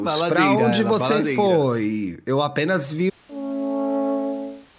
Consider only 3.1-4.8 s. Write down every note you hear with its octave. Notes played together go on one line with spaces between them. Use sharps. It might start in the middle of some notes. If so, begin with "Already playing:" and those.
A3 C#4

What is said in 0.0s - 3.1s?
Baladeira, pra onde ela, você baladeira. foi? Eu apenas vi